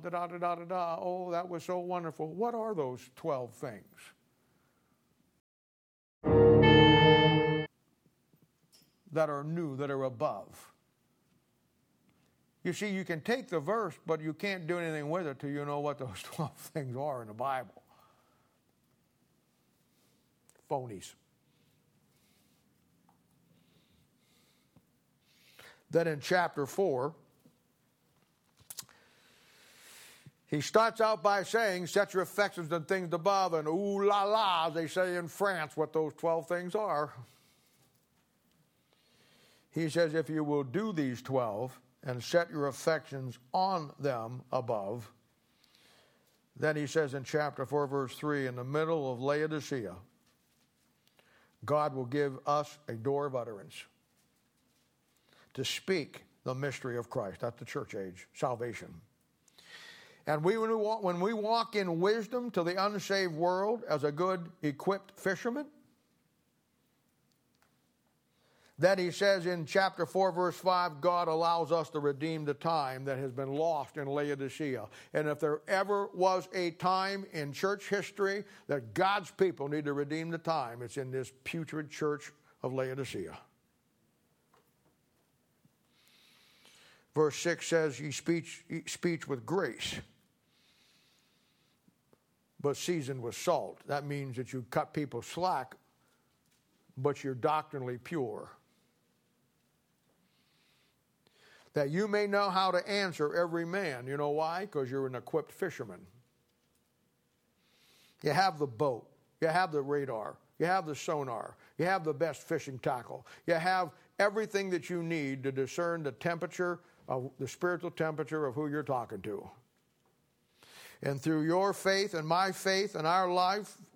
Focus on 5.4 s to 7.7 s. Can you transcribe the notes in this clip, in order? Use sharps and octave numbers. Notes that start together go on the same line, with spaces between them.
D2 A2 D#3
D#3 A4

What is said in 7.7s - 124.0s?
that are new, that are above? You see, you can take the verse, but you can't do anything with it till you know what those 12 things are in the Bible phonies. Then in chapter 4, he starts out by saying, Set your affections on things above, and ooh la la, they say in France, what those 12 things are. He says, If you will do these 12 and set your affections on them above, then he says in chapter 4, verse 3, in the middle of Laodicea, God will give us a door of utterance to speak the mystery of Christ. That's the church age, salvation. And we, when, we walk, when we walk in wisdom to the unsaved world as a good equipped fisherman, then he says in chapter 4, verse 5, God allows us to redeem the time that has been lost in Laodicea. And if there ever was a time in church history that God's people need to redeem the time, it's in this putrid church of Laodicea. Verse 6 says, Ye speech, speech with grace, but seasoned with salt. That means that you cut people slack, but you're doctrinally pure that you may know how to answer every man. You know why? Because you're an equipped fisherman. You have the boat, you have the radar, you have the sonar, you have the best fishing tackle, you have everything that you need to discern the temperature of the spiritual temperature of who you're talking to. And through your faith and my faith and our life